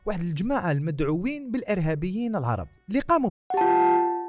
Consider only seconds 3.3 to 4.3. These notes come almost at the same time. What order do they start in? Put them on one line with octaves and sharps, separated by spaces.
F#5 G4 A5 F4